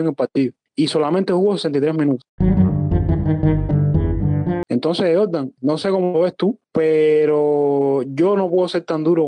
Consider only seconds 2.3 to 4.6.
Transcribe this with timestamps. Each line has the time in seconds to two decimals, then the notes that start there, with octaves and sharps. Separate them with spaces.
2.40 G#1 F#3
2.48 G3
2.57 F#2 F#3
2.66 G2 D3
2.91 G#1 F2 F3
3.09 E2 E3
3.17 G2 D3
3.26 D#3
3.43 G1 D#3
3.69 D3 D#3
3.73 G2
3.94 G1 E2 E3
4.20 G2 D3
4.47 F3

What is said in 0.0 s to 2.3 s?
en el partido y solamente jugó 63 minutos.